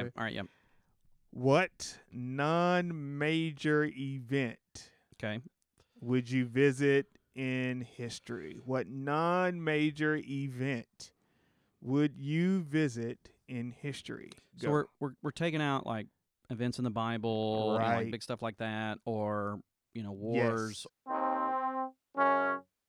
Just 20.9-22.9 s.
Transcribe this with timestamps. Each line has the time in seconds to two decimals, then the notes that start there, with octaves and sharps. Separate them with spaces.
21.08 D#2 D#3 C4
22.16 F#2 C#3 C#4